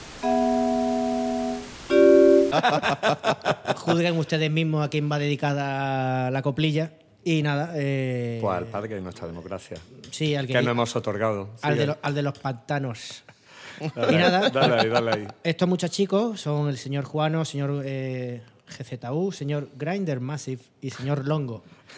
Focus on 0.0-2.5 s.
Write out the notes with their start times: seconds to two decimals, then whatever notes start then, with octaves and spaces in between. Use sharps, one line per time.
0.23 B3 G#4 E5 F#5
1.90 C#4 F4 G4 D5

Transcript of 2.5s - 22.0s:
Juzguen ustedes mismos a quién va dedicada la coplilla. Y nada, eh, Pues al padre de nuestra democracia, sí, al que, que no hemos otorgado. al, de Sigue. lo- al de los pantanos. Dale, y nada, Dale ahí, dale ahí. estos muchachicos son el señor Juano, señor eh, GZU, señor Grinder Massive y señor Longo.